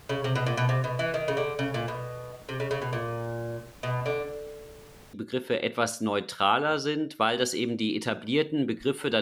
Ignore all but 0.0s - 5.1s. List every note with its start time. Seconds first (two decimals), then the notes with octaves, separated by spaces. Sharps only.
0.09 C#3
0.24 C3
0.35 B2
0.46 A#2
0.57 B2
0.69 C3
0.84 B2
0.99 E3
1.14 D#3
1.28 C#3
1.37 D3
1.59 C#3
1.74 A#2
1.88 B2
2.49 C3
2.60 C#3
2.71 C#3
2.82 B2
2.93 A#2
3.83 B2
4.06 D3